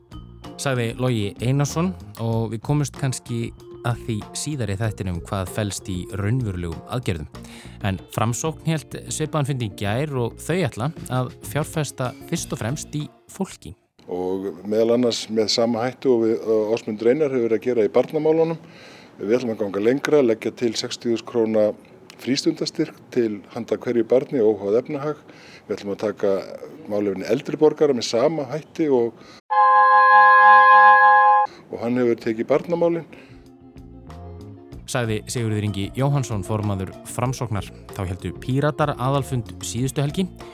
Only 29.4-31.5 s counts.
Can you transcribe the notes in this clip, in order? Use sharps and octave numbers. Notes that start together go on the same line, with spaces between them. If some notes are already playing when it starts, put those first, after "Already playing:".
C5 G#5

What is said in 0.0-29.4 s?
Sagði Lógi Einarsson og við komumst kannski að því síðari þættinum hvað fælst í raunverulegum aðgerðum. En framsókn helt í gær og þau ætla að fjárfesta fyrst og fremst í fólki. Og meðal annars með sama hættu og við Ósmund Reynar hefur verið að gera í barnamálunum. Við ætlum að ganga lengra, leggja til 60.000 króna frístundastyrk til handa hverju barni og óháð efnahag. Við ætlum að taka málefni eldriborgara með sama hætti og,